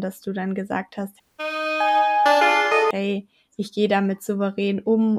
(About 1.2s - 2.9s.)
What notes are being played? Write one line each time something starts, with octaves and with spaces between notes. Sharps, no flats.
D#4
G#5
D4
F4 G#4
A4 D#5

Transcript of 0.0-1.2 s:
dass du dann gesagt hast,